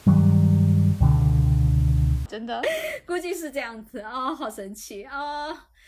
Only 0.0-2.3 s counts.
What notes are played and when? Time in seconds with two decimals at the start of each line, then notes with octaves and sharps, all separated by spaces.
0.07 G2 D#3 F#3 G3
1.01 C#2 B2 D3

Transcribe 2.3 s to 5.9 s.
真的，估计是这样子啊，好神奇啊！